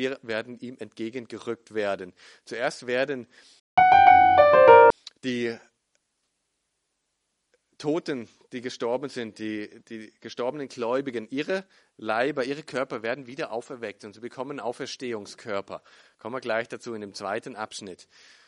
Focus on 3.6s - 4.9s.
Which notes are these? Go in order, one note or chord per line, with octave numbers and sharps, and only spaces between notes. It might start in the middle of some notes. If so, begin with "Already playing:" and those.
F#5
G5
F#5
D5
C5
A#4